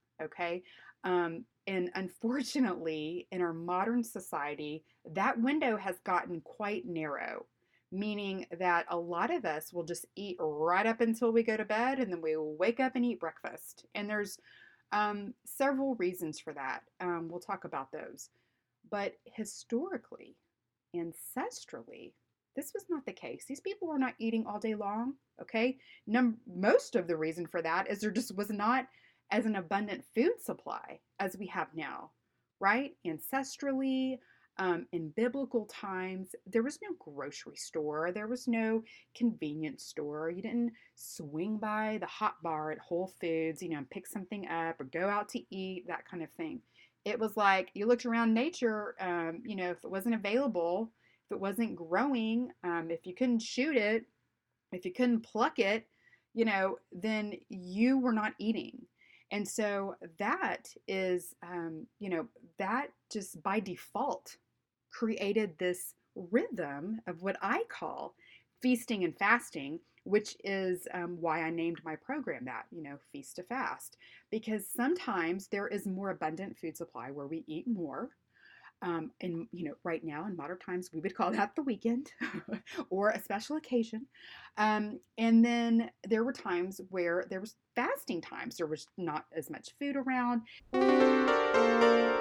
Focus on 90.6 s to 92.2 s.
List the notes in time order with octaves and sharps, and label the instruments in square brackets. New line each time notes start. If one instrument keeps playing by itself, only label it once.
[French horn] C4 [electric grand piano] F#4
[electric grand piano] G4
D4 F#4
A4 C5
A#4 D5
[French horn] A#3 [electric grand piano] A4 C5
[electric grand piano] A#4 D5